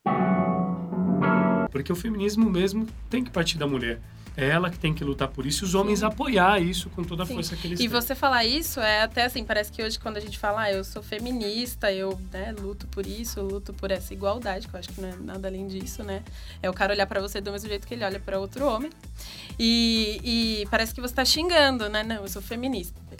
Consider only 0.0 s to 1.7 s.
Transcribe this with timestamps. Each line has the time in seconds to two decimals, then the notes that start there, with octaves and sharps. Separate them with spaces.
0.06 G1 G2 B2 F#3 A3 C#4 F#4
0.15 F#2
0.25 F#2
0.35 F2
0.92 F#2
1.06 G1 G2
1.21 F#3 A#3 C#4 E4 A4